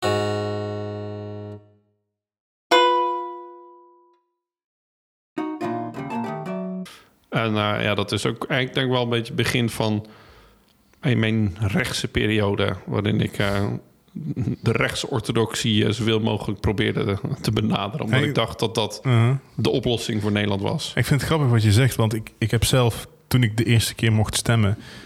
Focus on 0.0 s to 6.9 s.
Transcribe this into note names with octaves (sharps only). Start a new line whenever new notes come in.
G#2 F#4
F4 B4
D#4 F#4
A#2 E3 D4 D#4 F4
D#2 C#3 G3
A#2 A3 A#3 A5
D#3 A3 G4
F#3 D5 E5